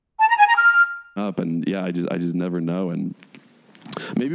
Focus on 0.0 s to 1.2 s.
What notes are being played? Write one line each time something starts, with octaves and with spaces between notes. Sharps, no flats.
A5
A#5
G#5
A#5
F6